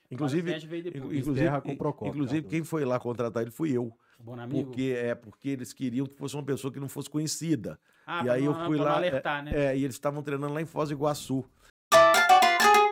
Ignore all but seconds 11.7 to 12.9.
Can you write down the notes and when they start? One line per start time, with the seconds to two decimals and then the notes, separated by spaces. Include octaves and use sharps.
11.92 E4 E5 A5 D6
12.14 F5 G5 A5
12.29 F#4 D5 G5
12.42 F4 B4 C6
12.60 G#4 G#5 A5
12.74 G#4